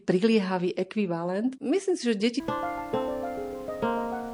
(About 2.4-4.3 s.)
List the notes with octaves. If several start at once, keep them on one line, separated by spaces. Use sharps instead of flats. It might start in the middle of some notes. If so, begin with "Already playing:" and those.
Already playing: E4
D4 C5
F5
A5
C4 A4
D5
F5
G#4
C5
D#5
A#3 C5
D#5
F#5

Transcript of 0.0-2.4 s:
priliehavý ekvivalent. Myslím si, že deti